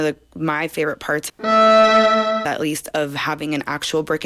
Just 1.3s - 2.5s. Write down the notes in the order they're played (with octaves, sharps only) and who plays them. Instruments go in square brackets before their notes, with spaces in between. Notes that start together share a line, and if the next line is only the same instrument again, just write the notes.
[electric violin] A3 E5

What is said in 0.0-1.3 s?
the my favorite parts